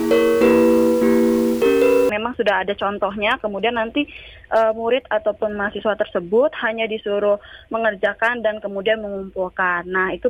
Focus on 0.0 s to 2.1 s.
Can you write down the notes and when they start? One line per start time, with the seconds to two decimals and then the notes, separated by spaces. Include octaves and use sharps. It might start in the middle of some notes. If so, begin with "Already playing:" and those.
Already playing: A#3 E4 G#4
0.11 A#4 C#5
0.41 A#3 E4 G4 B4
1.01 A#3 E4 G4
1.62 C#4 G4 A#4
1.82 B4